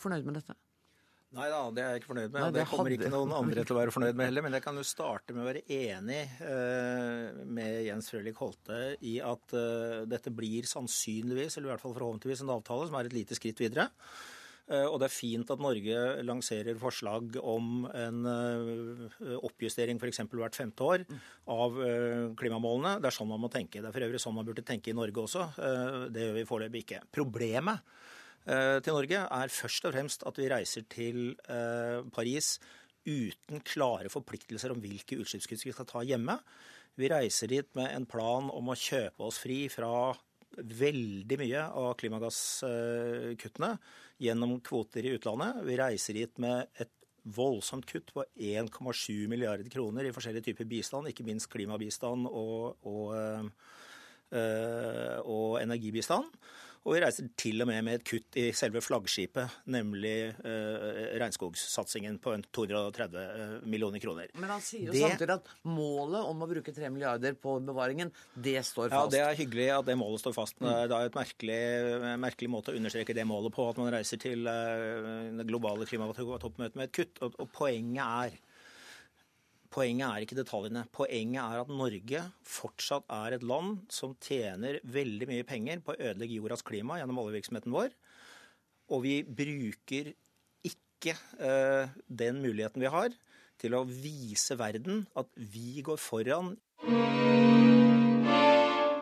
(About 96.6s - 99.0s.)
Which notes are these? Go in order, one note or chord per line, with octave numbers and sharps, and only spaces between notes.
C#3 A#3 D#4 B4
C#4 D4 F4 A4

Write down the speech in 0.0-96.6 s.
fornøyd med dette? Nei da, det er jeg ikke fornøyd med. Nei, det, det kommer hadde... ikke noen andre til å være fornøyd med heller. Men jeg kan jo starte med å være enig uh, med Jens Frølich Holte i at uh, dette blir sannsynligvis, eller i hvert fall forhåpentligvis, en avtale som er et lite skritt videre. Uh, og det er fint at Norge lanserer forslag om en oppjustering f.eks. hvert femte år av klimamålene. Det er sånn man må tenke. Det er for øvrig sånn man burde tenke i Norge også. Det gjør vi foreløpig ikke. Problemet Eh, til Norge, er først og fremst at vi reiser til eh, Paris uten klare forpliktelser om hvilke utslippskutt vi skal ta hjemme. Vi reiser dit med en plan om å kjøpe oss fri fra veldig mye av klimagasskuttene gjennom kvoter i utlandet. Vi reiser dit med et voldsomt kutt på 1,7 milliarder kroner i forskjellige typer bistand, ikke minst klimabistand og, og, øh, og energibistand. Og vi reiser til og med med et kutt i selve flaggskipet, nemlig eh, regnskogsatsingen på 230 eh, millioner kroner. Men han sier jo det, samtidig at målet om å bruke 3 milliarder på bevaringen, det står fast. Ja, det er hyggelig at det målet står fast. Men det er et merkelig, merkelig måte å understreke det målet på, at man reiser til eh, det globale klimatoppmøtet med et kutt. Og, og poenget er Poenget er ikke detaljene. Poenget er at Norge fortsatt er et land som tjener veldig mye penger på å ødelegge jordas klima gjennom oljevirksomheten vår. Og vi bruker ikke uh, den muligheten vi har til å vise verden at vi går foran